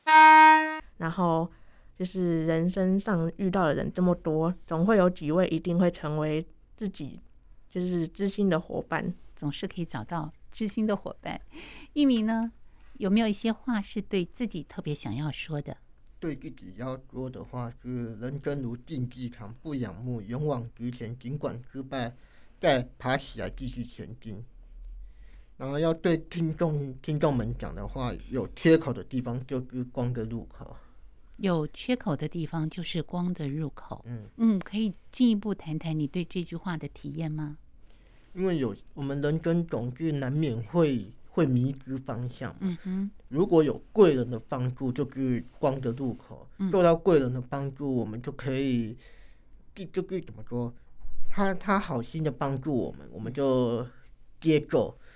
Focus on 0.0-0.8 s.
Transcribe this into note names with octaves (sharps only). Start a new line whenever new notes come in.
D#4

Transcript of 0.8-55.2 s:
然后就是人生上遇到的人这么多，总会有几位一定会成为自己。就是知心的伙伴，总是可以找到知心的伙伴。一鸣呢，有没有一些话是对自己特别想要说的？对自己要说的话是：人生如竞技场，不仰慕，勇往直前。尽管失败，再爬起来继续前进。然后要对听众听众们讲的话：有缺口的地方就是光的入口。有缺口的地方就是光的入口。嗯嗯，可以进一步谈谈你对这句话的体验吗？因为有我们人生总是难免会会迷失方向。嗯哼，如果有贵人的帮助，就是光的入口。受到贵人的帮助，我们就可以，就就是怎么说，他他好心的帮助我们，我们就接受，